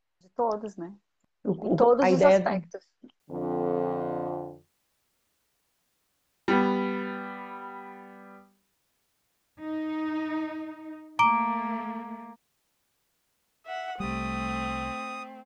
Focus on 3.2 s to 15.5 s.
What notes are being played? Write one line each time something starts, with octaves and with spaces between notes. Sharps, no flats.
F2 D3
G3 B3
D#4
A3 A#3 A#5 D6 D7
E5 F#5
C2 G3 A3 C4 D#6